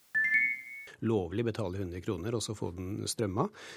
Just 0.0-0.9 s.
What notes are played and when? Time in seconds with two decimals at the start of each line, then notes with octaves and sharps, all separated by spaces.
0.15 A6
0.24 C7
0.34 C#7